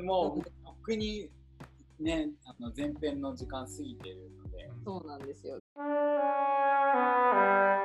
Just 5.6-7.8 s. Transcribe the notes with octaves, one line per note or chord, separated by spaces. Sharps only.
D4
C#4
B3
G3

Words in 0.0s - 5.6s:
もう僕にね、あの前編の時間過ぎてるので、そうなんですよ。